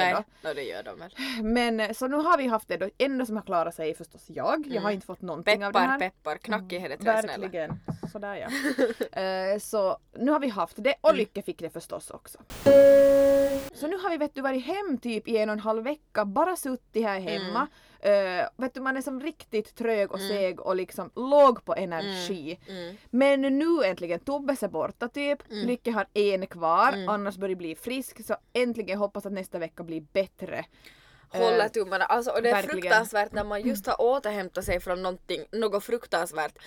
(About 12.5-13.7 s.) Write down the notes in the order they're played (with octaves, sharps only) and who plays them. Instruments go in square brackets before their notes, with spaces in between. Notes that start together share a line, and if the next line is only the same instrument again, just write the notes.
[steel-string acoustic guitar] C#4